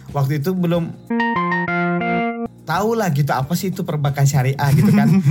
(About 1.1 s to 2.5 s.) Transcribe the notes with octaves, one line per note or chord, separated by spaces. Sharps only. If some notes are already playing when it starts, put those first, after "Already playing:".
Already playing: A#3
A#5
F3 C6
A#5
F3 F5
A#3 F5